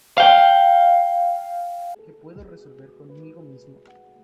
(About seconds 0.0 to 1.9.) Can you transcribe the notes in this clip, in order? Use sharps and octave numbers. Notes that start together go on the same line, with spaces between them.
F5 G5